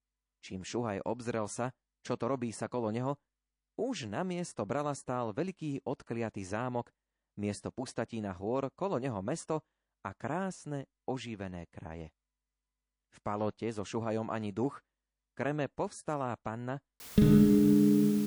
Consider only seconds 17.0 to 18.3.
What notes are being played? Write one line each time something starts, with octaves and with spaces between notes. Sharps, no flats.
D3 G#3